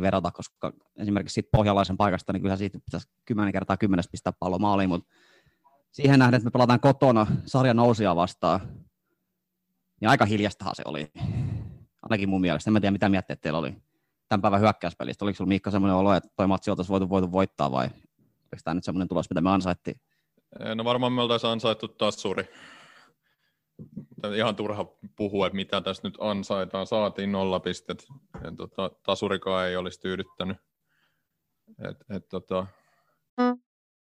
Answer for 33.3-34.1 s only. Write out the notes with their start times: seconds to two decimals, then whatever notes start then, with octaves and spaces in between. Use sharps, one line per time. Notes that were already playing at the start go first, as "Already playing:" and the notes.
33.38 B3